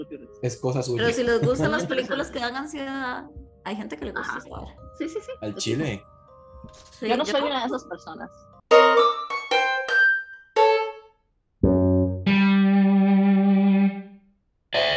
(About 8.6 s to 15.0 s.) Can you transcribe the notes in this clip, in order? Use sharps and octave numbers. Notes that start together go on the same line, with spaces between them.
C4 A#4 C#5 D#5
D6 E6
C#6
C5 G5
G6
A4 C#5
F#2
G3
D5 E5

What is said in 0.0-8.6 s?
propio riesgo. Es cosa suya. Pero si les gustan las películas que dan ansiedad, hay gente que le gusta Sí, sí, sí. Al chile. yo no soy una de esas personas.